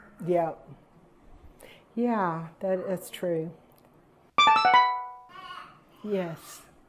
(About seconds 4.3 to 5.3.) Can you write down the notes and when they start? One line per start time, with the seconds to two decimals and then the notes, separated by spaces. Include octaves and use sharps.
4.38 D6
4.47 A5
4.56 E6
4.65 F#5
4.74 B5